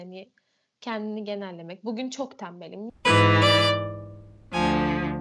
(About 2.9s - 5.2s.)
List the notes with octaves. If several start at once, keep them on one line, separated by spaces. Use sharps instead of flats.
G#2 E3 B4
D5
D2 D3 F3 G#5